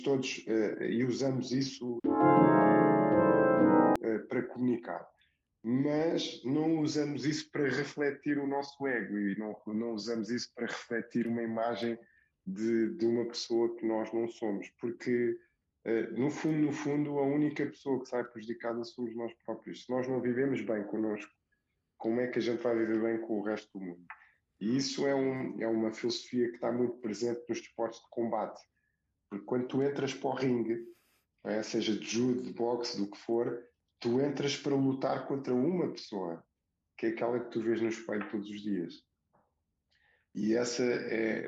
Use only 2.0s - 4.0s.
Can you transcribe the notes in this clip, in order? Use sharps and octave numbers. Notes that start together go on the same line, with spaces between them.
C#4 D#4 F4 A4
C#3 F3 D#4 C5 F5
E3 F#3 A3 C#4 D#4 C#5
D5
G3 E4 A4 C5
G3 B3 C#4 D#4 B4 D#5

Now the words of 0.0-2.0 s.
todos uh, e usamos isso